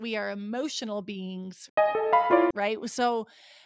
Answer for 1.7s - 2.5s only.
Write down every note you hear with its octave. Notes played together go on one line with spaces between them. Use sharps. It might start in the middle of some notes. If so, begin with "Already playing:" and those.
D#5 G#5
A4
F5 B5
E4 F4 C#5 D5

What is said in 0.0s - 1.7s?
We are emotional beings.